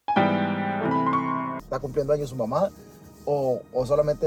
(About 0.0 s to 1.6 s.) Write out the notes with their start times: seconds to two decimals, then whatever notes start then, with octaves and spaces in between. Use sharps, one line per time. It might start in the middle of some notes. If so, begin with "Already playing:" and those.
0.08 G#5
0.16 G#2 E3 G3 B3 G5
0.81 C3 E3 A3
0.91 B5
1.06 C6
1.13 C#6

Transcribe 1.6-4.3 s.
está cumpliendo años su mamá. O, o solamente